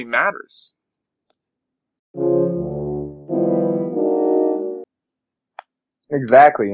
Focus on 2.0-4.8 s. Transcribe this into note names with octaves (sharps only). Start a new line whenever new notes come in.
C#3 F3
D2
D#3 F3 G3 B3 E4
G#3 A#3 D4 D#4 F#4